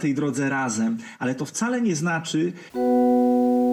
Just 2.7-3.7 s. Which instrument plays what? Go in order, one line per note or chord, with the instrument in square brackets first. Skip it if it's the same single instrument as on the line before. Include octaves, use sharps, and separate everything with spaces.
[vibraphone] B3 F#4 B4 F#5